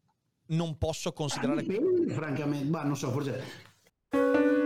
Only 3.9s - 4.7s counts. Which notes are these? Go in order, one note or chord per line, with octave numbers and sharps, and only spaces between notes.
C#4 B4
D4